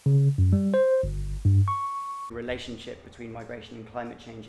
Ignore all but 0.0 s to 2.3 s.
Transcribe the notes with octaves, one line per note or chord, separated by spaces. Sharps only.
C#3
F#2
G3
C5
G1
G2
C#6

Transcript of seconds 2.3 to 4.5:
relationship between migration and climate change